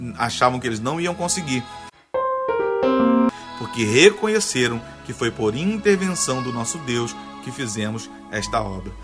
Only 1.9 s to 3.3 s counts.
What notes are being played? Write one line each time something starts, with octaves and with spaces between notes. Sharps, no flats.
C5
A#4
G4
C4
A#3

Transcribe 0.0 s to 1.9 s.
achavam que eles não iam conseguir,